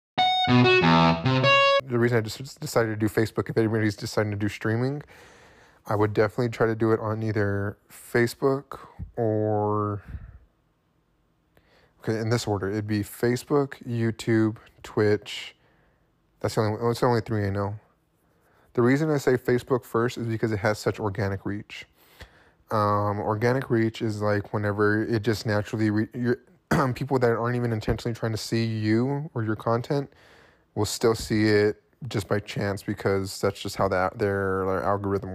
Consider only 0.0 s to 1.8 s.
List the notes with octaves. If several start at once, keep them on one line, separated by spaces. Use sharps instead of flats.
F#5
B2
F#4
E2
C3
C#5